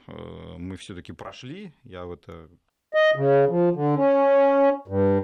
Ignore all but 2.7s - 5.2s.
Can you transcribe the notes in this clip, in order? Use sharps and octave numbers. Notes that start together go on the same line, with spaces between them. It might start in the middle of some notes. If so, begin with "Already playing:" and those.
D#5
C#3
F3
D3
C#4
G2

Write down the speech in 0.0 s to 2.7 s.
э, мы все-таки прошли. Я в это